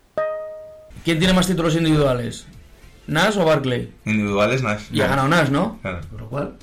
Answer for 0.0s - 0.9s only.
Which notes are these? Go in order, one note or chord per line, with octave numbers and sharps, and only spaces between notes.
D#5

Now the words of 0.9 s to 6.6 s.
¿Quién tiene más títulos individuales? ¿Nash o Barkley? Individuales, Nash. Y ha ganado Nash, ¿no? Claro. Por lo cual.